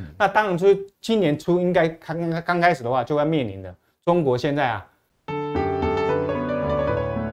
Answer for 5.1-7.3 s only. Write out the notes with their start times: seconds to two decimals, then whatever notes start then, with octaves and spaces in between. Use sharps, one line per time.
5.28 D3 A4
5.55 F#2 G4
5.82 F#2 A4
5.97 A4
6.09 D3 B4
6.29 C#5
6.35 B3
6.49 D5
6.63 D2
6.69 D5
6.79 C#5
6.87 A2 B4
6.97 C#5
7.16 A3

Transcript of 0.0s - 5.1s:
那当然，就是今年初应该刚刚刚开始的话，就要面临的中国现在啊。